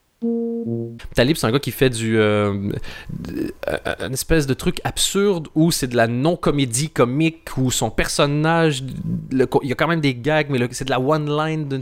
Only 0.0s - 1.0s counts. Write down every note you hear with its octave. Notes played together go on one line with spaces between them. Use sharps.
A#3
A#2